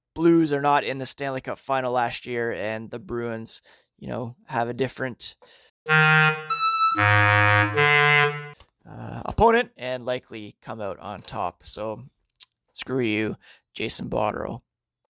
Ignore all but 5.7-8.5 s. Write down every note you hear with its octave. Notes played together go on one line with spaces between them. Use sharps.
D#3
E6
G#2
D3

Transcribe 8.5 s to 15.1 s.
uh, opponent and likely come out on top. So screw you, Jason Botterill.